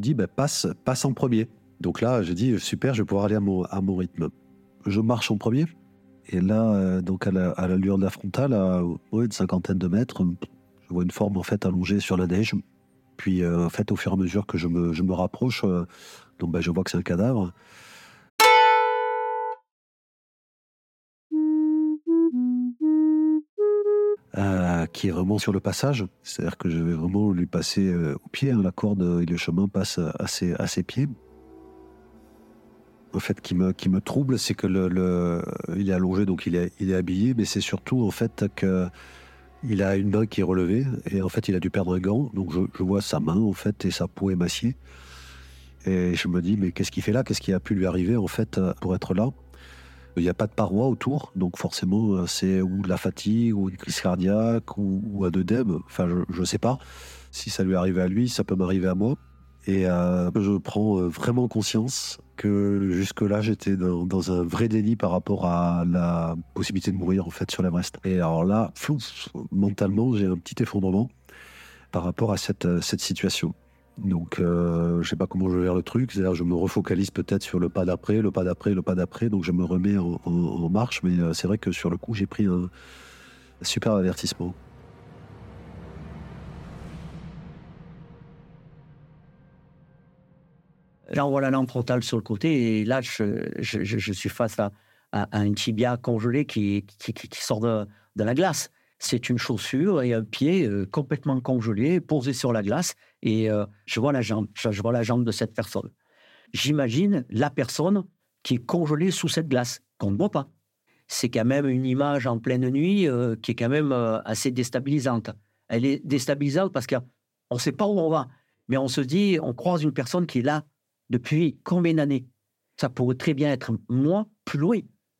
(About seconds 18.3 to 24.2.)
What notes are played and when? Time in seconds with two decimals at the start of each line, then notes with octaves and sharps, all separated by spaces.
18.40 A4 B4
21.31 D#4
22.07 E4
22.32 B3
22.81 D#4
23.58 G#4
23.84 G#4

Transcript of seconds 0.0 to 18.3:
dit bah, passe, passe en premier. Donc là, je dis super, je vais pouvoir aller à mon, à mon rythme. Je marche en premier, et là, euh, donc à la, à de la frontale, à une cinquantaine de mètres, je vois une forme en fait allongée sur la neige. Puis euh, en fait, au fur et à mesure que je me, rapproche, euh, donc bah, je vois que c'est un cadavre